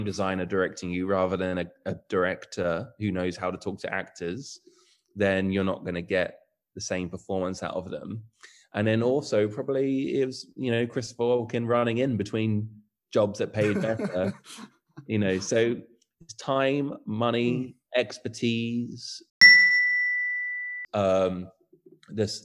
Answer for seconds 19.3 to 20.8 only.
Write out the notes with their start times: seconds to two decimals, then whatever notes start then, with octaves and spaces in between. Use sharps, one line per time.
19.41 B6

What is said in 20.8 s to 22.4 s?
um this